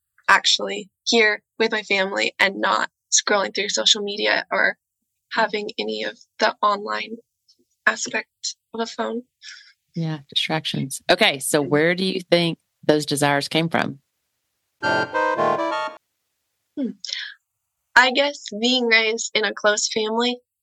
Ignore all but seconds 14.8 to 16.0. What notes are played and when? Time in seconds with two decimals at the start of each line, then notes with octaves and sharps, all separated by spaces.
14.83 F2 A2 C3 D4 F6 G6
15.14 D#4 B4 C5
15.37 A#2 D#3 G#3 A3 F4
15.58 E4 D5
15.71 D#5 A5 C#6 F6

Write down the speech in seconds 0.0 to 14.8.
actually here with my family and not scrolling through social media or having any of the online aspect of a phone. Yeah, distractions. Okay, so where do you think those desires came from?